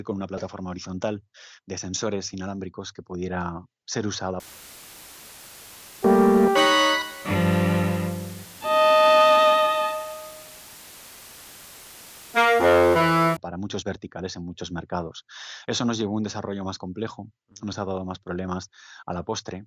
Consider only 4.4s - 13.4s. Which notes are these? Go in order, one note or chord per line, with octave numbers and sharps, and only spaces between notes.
G3 A3 A#3 G4
D#4 C#5 B5 F#6
G2 F3
D#5 A5
A#3
F2
E3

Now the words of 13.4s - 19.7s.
para muchos verticales en muchos mercados. Eso nos llevó a un desarrollo más complejo, nos ha dado más problemas a la postre,